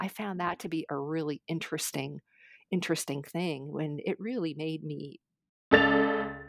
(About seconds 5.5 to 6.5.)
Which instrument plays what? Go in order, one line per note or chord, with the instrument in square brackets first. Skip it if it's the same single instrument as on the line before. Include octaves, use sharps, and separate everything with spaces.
[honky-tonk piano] C#2 C#3 A4 D5 A6 F7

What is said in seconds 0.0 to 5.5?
I found that to be a really interesting interesting thing when it really made me